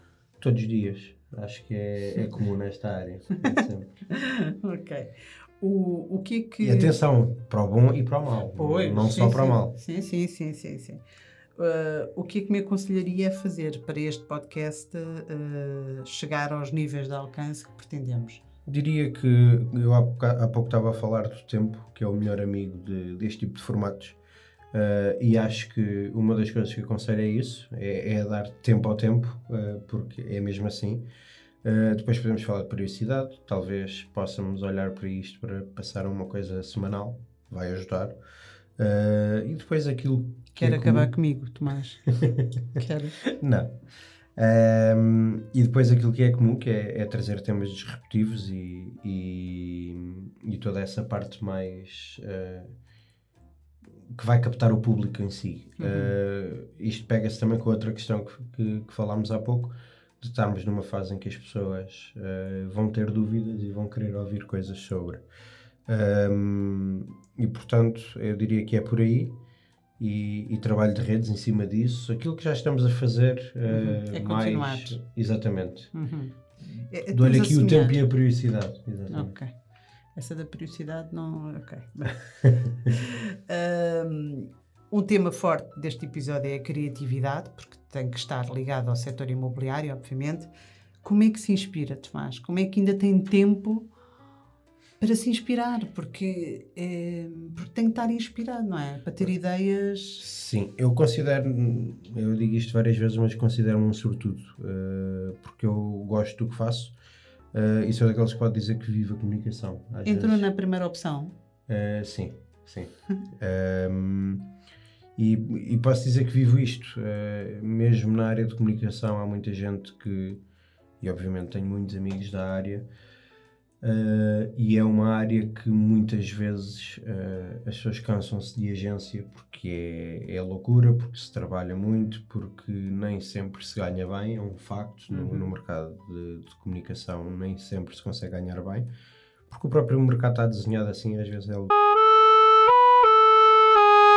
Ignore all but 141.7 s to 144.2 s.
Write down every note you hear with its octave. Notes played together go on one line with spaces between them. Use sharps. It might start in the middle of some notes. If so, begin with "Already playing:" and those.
Already playing: G#4
A4
B4
A4
G#4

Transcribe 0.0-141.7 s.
Todos os dias. Acho que é, é comum nesta área. É ok. O, o que é que... E atenção, para o bom e para o mal. Pois, não sim, só para o mal. Sim, sim, sim, sim. sim. Uh, o que é que me aconselharia a fazer para este podcast uh, chegar aos níveis de alcance que pretendemos? Diria que eu há, há pouco estava a falar do tempo, que é o melhor amigo de, deste tipo de formatos. Uh, e acho que uma das coisas que aconselho é isso, é, é dar tempo ao tempo, uh, porque é mesmo assim. Uh, depois podemos falar de periodicidade, talvez possamos olhar para isto para passar uma coisa semanal, vai ajudar. e depois aquilo. Quer é acabar comum... comigo, Tomás? Quer? Não. Um, e depois aquilo que é comum, que é, é trazer temas disruptivos e, e, e, toda essa parte mais que vai captar o público em si. Uhum. Uh, isto pega-se também com outra questão que, que, que, falámos há pouco, de estarmos numa fase em que as pessoas uh, vão ter dúvidas e vão querer ouvir coisas sobre. Um, e portanto, eu diria que é por aí. E, e, trabalho de redes em cima disso. Aquilo que já estamos a fazer uh, é mais. Continuar. Exatamente. Uhum. É, Dou-lhe aqui o tempo e a periodicidade. Exatamente. Essa da periodicidade não. Ok. um tema forte deste episódio é a criatividade, porque tem que estar ligado ao setor imobiliário, obviamente. Como é que se inspira, Tomás? Como é que ainda tem tempo para se inspirar? Porque, é, porque tem que estar inspirado, não é? Para ter ideias. Sim, eu considero, eu digo isto várias vezes, mas considero-me um sobretudo, uh, porque eu gosto do que faço Uh, e sou daqueles que pode dizer que vive a comunicação. Entrou vezes. na primeira opção? Uh, sim, sim. um, e, e, posso dizer que vivo isto. Uh, mesmo na área de comunicação, há muita gente que, e obviamente tenho muitos amigos da área, Uh, e é uma área que muitas vezes uh, as pessoas cansam-se de agência porque é, é, loucura, porque se trabalha muito, porque nem sempre se ganha bem, é um facto uhum. no, no, mercado de, de, comunicação, nem sempre se consegue ganhar bem, porque o próprio mercado está desenhado assim, às vezes é,